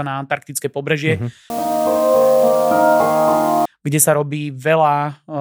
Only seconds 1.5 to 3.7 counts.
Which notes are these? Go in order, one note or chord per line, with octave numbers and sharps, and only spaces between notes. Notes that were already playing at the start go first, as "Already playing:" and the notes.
Already playing: D#3 A#3 D#5
D#4
D#3 C5
D#3
A#3
D#4 A#4
D#3 G#4
D#3 F4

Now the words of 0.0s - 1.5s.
na antarktické pobrežie, uh-huh.